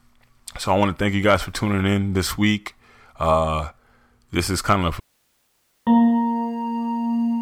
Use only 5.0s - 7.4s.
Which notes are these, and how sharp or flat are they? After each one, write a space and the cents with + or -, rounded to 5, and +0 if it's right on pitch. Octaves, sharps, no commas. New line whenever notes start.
A#3 +0 A#5 +0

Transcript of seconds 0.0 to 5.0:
So I want to thank you guys for tuning in this week. Uh, this is kind of